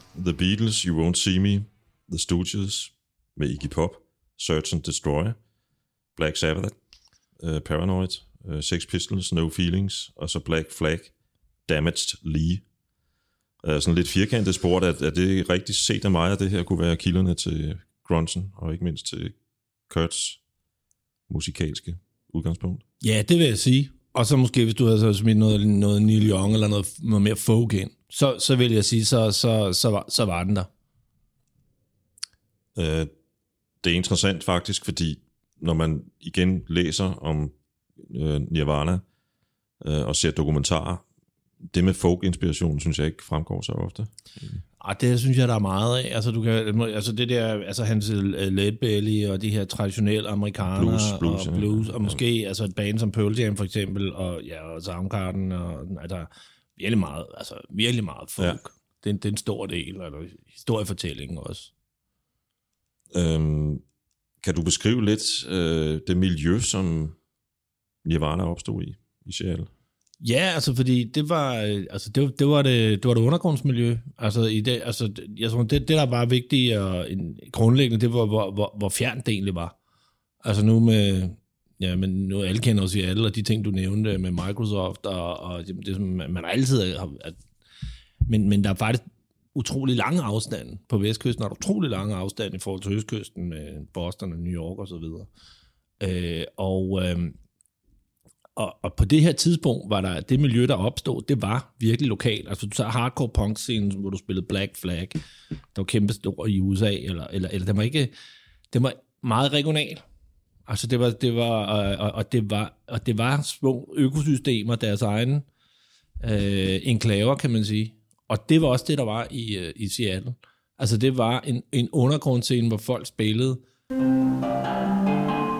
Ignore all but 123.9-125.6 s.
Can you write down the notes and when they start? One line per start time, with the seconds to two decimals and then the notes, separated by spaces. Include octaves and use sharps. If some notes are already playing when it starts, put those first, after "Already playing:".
Already playing: C4
123.99 C3
124.22 C2
124.42 C2 D5 F5
124.64 G3 F5 G#5
124.86 G3
125.06 D3 F5 G#5
125.28 A#3 G#5 C6